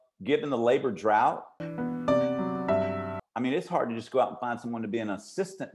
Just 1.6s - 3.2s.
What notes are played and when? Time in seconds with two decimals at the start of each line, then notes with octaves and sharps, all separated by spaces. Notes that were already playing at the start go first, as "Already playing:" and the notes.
Already playing: E3 D4
1.78 B3
2.08 C3 D5
2.39 F#3
2.68 G2 E5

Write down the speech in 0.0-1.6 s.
given the labor drought,